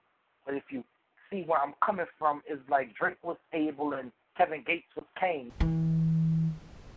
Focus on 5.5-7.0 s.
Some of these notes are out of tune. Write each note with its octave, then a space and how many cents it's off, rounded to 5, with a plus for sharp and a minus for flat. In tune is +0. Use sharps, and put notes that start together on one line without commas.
E3 -30